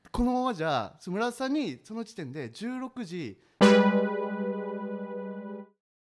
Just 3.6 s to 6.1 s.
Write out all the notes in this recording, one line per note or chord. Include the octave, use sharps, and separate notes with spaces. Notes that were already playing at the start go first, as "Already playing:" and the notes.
G3 G#3 B4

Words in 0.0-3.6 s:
このままじゃ村田さんにその時点で16時、